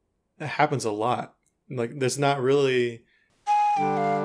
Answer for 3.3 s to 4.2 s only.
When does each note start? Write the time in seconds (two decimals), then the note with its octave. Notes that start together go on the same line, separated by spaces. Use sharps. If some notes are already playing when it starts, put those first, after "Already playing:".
3.47 G#5
3.77 D3 G3 D4 G5
3.97 F5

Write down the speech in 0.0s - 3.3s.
that happens a lot. Like, there's not really